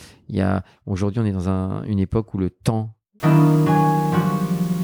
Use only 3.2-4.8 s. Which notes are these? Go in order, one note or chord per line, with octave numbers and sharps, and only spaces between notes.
D#3 F#3 A#3 B3 D4 E4
F#3 G#5
F3 G3 F#4